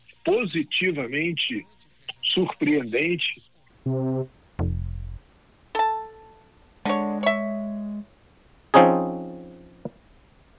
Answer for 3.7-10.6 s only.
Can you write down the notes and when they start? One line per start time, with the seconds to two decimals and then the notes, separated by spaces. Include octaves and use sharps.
3.86 C3
4.59 F1
5.75 A4 A5
6.85 D3 G#3 C#5
7.23 C#5 E5
8.74 F3 C4 C#4 D#4 G#4